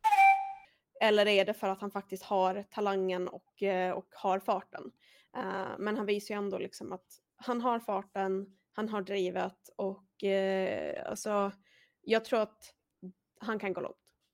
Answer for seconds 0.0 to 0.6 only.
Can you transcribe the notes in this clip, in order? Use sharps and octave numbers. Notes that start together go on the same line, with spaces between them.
A5
G#5
G5